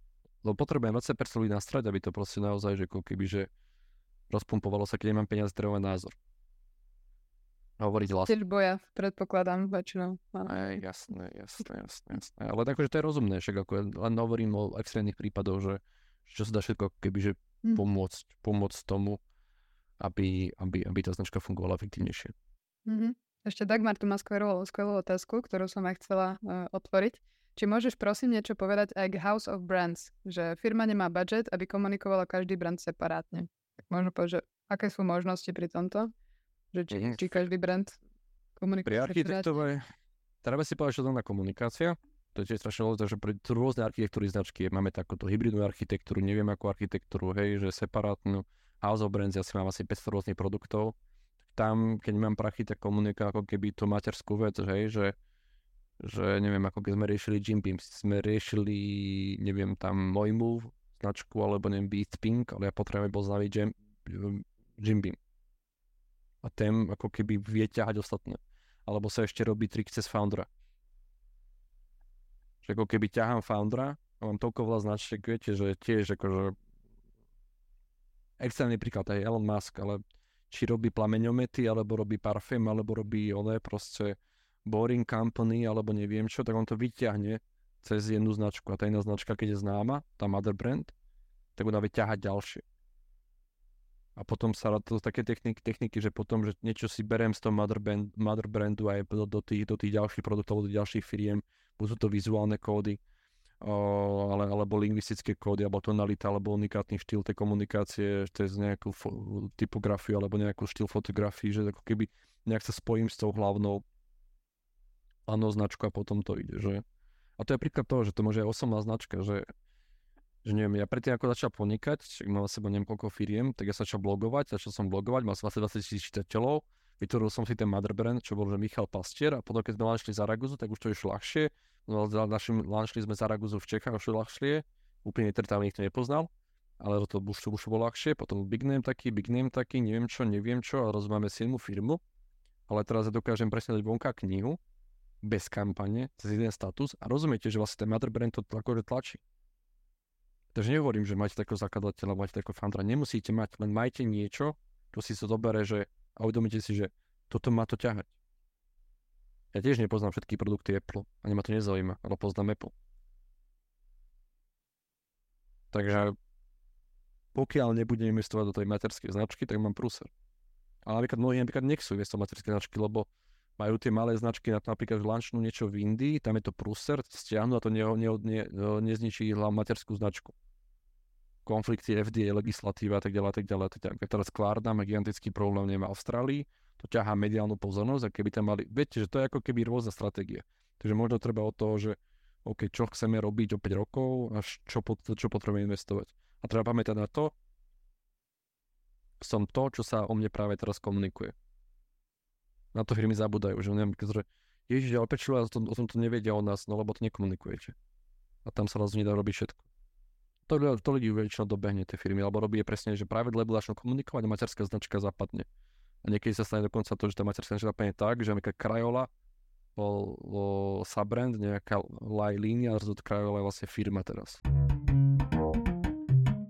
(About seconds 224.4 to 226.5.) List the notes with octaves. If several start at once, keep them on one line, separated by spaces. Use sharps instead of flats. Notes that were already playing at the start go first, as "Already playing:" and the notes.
C#2
D3
C#3
C4
D#2
A#3
F3
D#4
C3
G#3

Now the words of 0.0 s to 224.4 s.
lebo potrebujem 20% ľudí nastrať, aby to proste naozaj, že keby, že rozpumpovalo sa, keď nemám peniaze, treba názor. Hovoriť hlas. Tiež boja, predpokladám, väčšinou. Aj, jasné, jasné, jasné, jasné. Ale akože to je rozumné, však ako len hovorím o extrémnych prípadoch, že čo sa dá všetko keby, že hm. pomôcť, pomôcť tomu, aby, aby, aby tá značka fungovala efektívnejšie. Mm-hmm. Ešte Dagmar tu má skvelú, skvelú otázku, ktorú som aj chcela uh, otvoriť. Či môžeš prosím niečo povedať aj k House of Brands, že firma nemá budget, aby komunikovala každý brand separátne. Tak možno povedať, že aké sú možnosti pri tomto? Že či, či každý brand komunikuje Pri architektovej, treba si povedať, že to je komunikácia. To je tiež strašne dôležité, že pri rôzne architektúry značky máme takúto hybridnú architektúru, neviem akú architektúru, hej, že separátnu. House of Brands, ja si mám asi 500 rôznych produktov, tam, keď mám prachy, tak komunika ako keby to materskú vec, hej, že, že neviem, ako keď sme riešili Jim Beam, sme riešili, neviem, tam môj move, značku, alebo neviem, Beat Pink, ale ja potrebujem poznaviť Jim, Jim Beam. A ten ako keby vie ťahať ostatné. Alebo sa ešte robí trik cez foundera. Že ako keby ťahám foundera a mám toľko veľa značiek, viete, že tiež akože extrémny príklad aj Elon Musk, ale či robí plameňomety, alebo robí parfém, alebo robí oné proste boring company, alebo neviem čo, tak on to vyťahne cez jednu značku. A tá jedna značka, keď je známa, tá mother brand, tak ona vyťahať ďalšie. A potom sa to také techniky, techniky, že potom, že niečo si berem z toho mother, brand, mother brandu aj do, do, tých, do tých ďalších produktov, do ďalších firiem, budú to vizuálne kódy, ale, alebo lingvistické kódy, alebo tonalita, alebo unikátny štýl tej komunikácie, cez nejakú fo- typografiu, alebo nejakú štýl fotografii, že ako keby nejak sa spojím s tou hlavnou hlavnou značkou a potom to ide, že? A to je príklad toho, že to môže aj osobná značka, že, že neviem, ja predtým ako začal podnikať, mal na seba neviem koľko firiem, tak ja sa začal blogovať, začal som blogovať, mal som asi 20 tisíc čitateľov, vytvoril som si ten mother brand, čo bol že Michal Pastier a potom keď sme launchli Zaragozu, tak už to išlo ľahšie, No, našim, launchli sme Zaragozu v Čechách, už ľahšie, úplne tam nikto nepoznal, ale to už, už bolo ľahšie, potom Big Name taký, Big Name taký, neviem čo, neviem čo, a rozmáme 7 firmu, ale teraz ja dokážem presne dať vonka knihu, bez kampane, cez jeden status. A rozumiete, že vlastne ten mother brand to akože tlačí. Takže nehovorím, že máte takého zakladateľa, máte takého foundera, nemusíte mať, len majte niečo, čo si to zobere, že a uvedomíte si, že toto má to ťahať. Ja tiež nepoznám všetky produkty Apple, ani ma to nezaujíma, ale poznám Apple. Takže pokiaľ nebudem investovať do tej materskej značky, tak mám prúser. Ale napríklad mnohí napríklad nechcú investovať do materskej značky, lebo majú tie malé značky na to napríklad lanchnú niečo v Indii, tam je to prúser, stiahnu a to ne, ne, ne, nezničí materskú značku. Konflikty FDA, legislatíva a tak ďalej, tak ďalej. tak ďalej. Teraz Klarna má gigantický problém v Austrálii, to ťahá mediálnu pozornosť a keby tam mali, viete, že to je ako keby rôzna stratégia. Takže možno treba od toho, že OK, čo chceme robiť o 5 rokov a čo, čo potrebujeme investovať. A treba pamätať na to, som to, čo sa o mne práve teraz komunikuje. Na to firmy zabudajú, že neviem, že Ježiš, ale prečo o, tom, o tomto nevedia o nás, no lebo to nekomunikujete. A tam sa raz nedá robiť všetko. To, to ľudí väčšinou dobehne tie firmy, alebo robí je presne, že práve lebo začnú komunikovať a materská značka zapadne. A niekedy sa stane dokonca to, že tá materská značka zapadne tak, že napríklad Crayola bol, bol subbrand, nejaká line línia, ale je vlastne firma teraz.